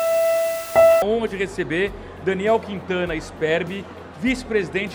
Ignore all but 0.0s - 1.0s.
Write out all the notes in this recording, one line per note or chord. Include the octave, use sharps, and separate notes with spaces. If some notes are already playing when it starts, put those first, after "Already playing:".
Already playing: E5
E5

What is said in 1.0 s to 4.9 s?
honra de receber Daniel Quintana Sperbi, vice-presidente